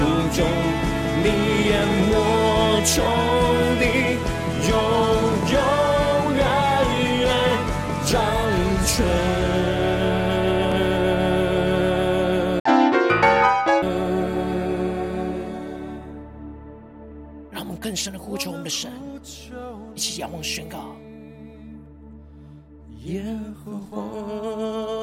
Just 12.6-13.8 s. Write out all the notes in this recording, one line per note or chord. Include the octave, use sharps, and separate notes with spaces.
C4 D4 E4 F5 G5 A5
F4 F#4 A#4 C5
A1 D#6 F#6 D7
C#2 A#4 C#5 G5 A5 C#7
G5 B5 D#6
E4 C#5 G#5